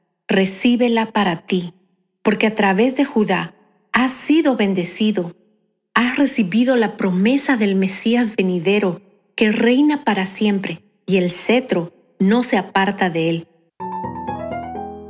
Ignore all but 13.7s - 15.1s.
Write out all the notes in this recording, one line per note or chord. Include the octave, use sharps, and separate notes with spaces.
F#3 A5
A5
E2 A#5
A5
E2 G#5
D#5
E5
E2 F5
F#5
G#3 G5